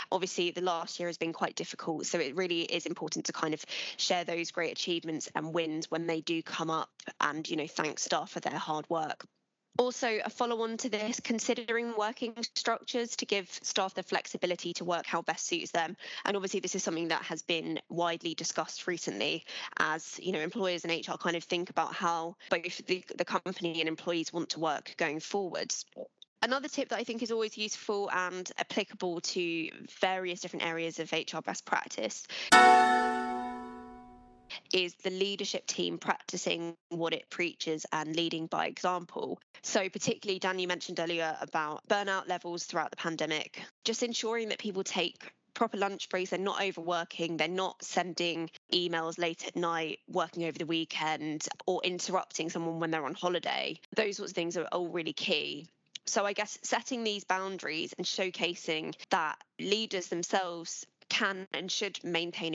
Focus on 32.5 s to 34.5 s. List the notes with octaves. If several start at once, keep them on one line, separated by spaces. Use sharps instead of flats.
B3 F#4 A4 F#5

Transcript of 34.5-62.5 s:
is the leadership team practicing what it preaches and leading by example. So, particularly, Dan, you mentioned earlier about burnout levels throughout the pandemic, just ensuring that people take proper lunch breaks, they're not overworking, they're not sending emails late at night, working over the weekend, or interrupting someone when they're on holiday. Those sorts of things are all really key. So I guess setting these boundaries and showcasing that leaders themselves can and should maintain